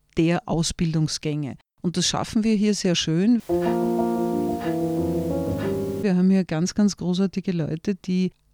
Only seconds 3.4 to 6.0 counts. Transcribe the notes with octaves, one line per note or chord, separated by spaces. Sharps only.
F3
A#3
A#3
A#3
F3
G2
A#3
E3
E3
F2
E3
C#4
G#1
G3